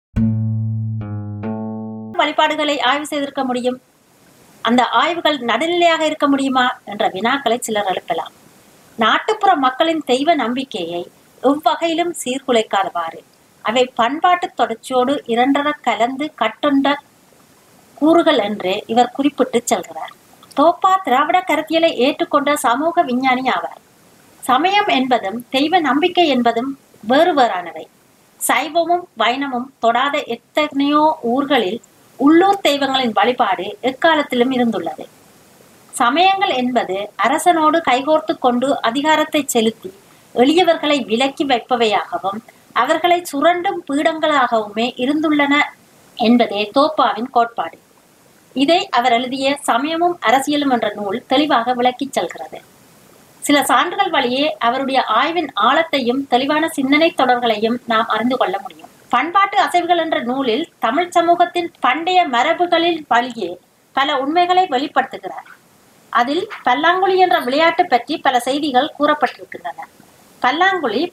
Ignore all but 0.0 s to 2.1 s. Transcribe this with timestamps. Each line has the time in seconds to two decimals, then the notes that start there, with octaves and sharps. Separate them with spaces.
0.16 A2
1.01 G#2
1.43 A2